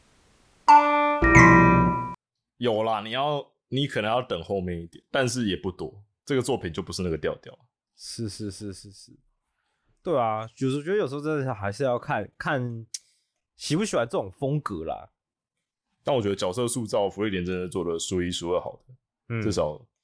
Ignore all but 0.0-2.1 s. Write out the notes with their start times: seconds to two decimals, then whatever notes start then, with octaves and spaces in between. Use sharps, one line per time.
0.68 D4 A5
1.22 A#1 G3 E4 A#6
1.35 C2 B2 F3 B5 C6 B6 C7